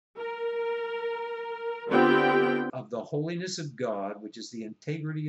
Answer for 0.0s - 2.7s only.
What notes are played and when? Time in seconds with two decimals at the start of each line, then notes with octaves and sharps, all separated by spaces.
0.19 A#4
1.90 D3 B3 C4 F4 G4 G5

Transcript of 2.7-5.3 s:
of the holiness of God, which is the integrity